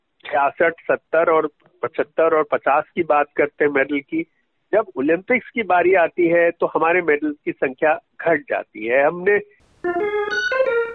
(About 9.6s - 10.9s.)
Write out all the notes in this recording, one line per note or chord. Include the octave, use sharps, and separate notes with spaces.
F4
G#4
F#6
C5
A#4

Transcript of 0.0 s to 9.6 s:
छियासठ, सत्तर और पचहत्तर और पचास की बात करते हैं मेडल की। जब ओलंपिक्स की बारी आती है तो हमारे मेडल की संख्या घट जाती है। हमने